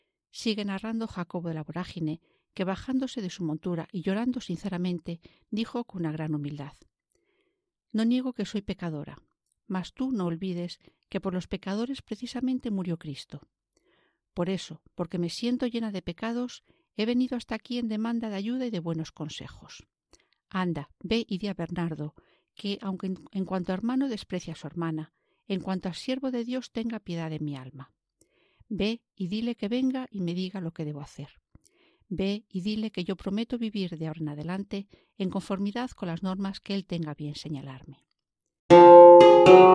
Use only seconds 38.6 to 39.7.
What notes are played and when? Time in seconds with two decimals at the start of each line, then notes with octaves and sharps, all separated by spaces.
38.70 F3
39.20 G#4
39.46 F#3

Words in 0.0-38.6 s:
Sigue narrando Jacobo de la Vorágine que bajándose de su montura y llorando sinceramente, dijo con una gran humildad No niego que soy pecadora, mas tú no olvides que por los pecadores precisamente murió Cristo. Por eso, porque me siento llena de pecados, he venido hasta aquí en demanda de ayuda y de buenos consejos. Anda, ve y di a Bernardo, que, aunque en, cuanto a hermano desprecia a su hermana, en cuanto al siervo de Dios tenga piedad de mi alma. Ve y dile que venga y me diga lo que debo hacer. Ve y dile que yo prometo vivir de ahora en adelante en conformidad con las normas que él tenga bien señalarme.